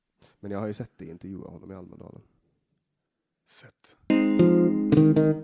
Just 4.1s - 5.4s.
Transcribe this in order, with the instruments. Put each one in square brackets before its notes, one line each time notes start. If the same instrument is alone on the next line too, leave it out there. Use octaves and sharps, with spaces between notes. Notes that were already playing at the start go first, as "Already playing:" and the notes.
Already playing: [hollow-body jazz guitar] G#3 C4 D#4
[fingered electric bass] F3
D3
D#3
D#3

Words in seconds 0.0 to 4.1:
Men jag har ju sett dig intervjua honom i Almedalen. Sett?